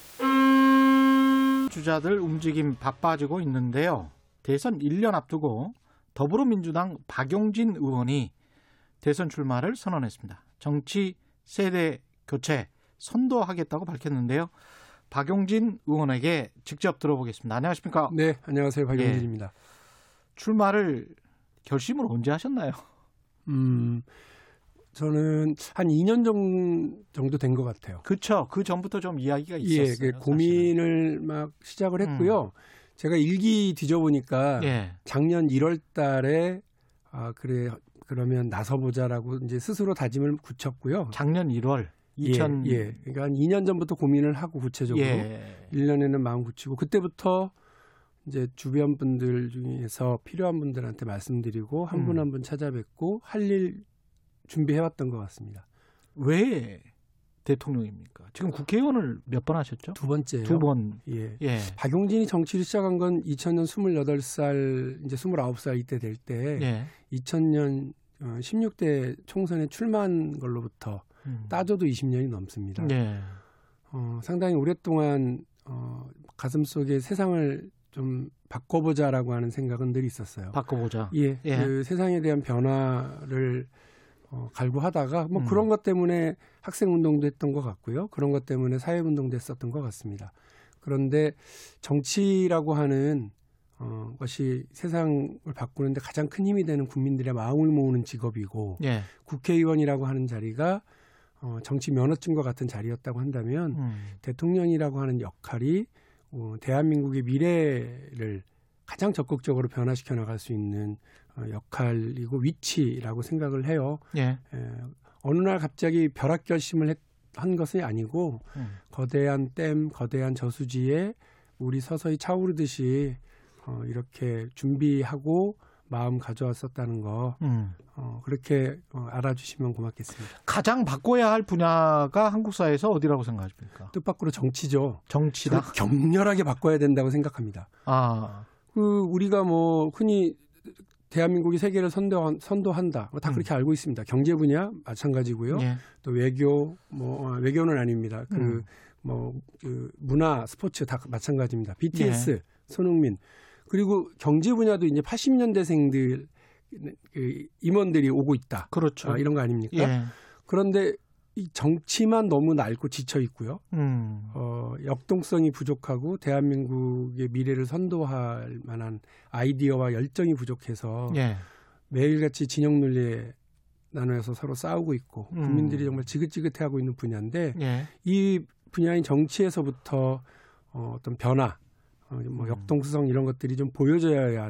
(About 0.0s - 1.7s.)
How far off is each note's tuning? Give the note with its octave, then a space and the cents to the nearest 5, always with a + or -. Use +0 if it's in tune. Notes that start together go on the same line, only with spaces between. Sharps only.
C4 +35